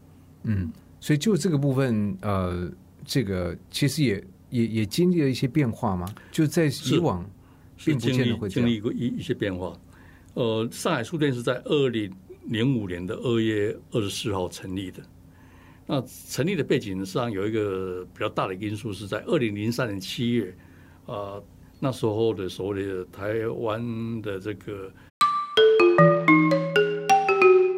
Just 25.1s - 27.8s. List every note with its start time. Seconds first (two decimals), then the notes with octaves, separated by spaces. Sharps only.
25.21 D6
25.57 A4
25.80 F4
25.98 E3
26.28 D#4
26.51 C#5
26.76 G#4
27.10 G5
27.29 G4
27.42 F#4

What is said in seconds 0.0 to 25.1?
嗯，所以就这个部分，呃，这个其实也也也经历了一些变化嘛。就在以往，并不是经历见得会经历过一一些变化。呃，上海书店是在二零零五年的二月二十四号成立的。那成立的背景实际上有一个比较大的因素，是在二零零三年七月，呃，那时候的所谓的台湾的这个